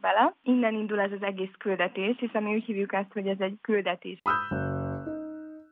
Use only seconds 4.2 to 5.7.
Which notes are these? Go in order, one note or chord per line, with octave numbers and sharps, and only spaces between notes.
B5 D#6 E6 F#6 G6
F#1
D#4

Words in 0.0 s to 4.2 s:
bele. Innen indul ez az egész küldetés, hiszen mi úgy hívjuk ezt, hogy ez egy küldetés,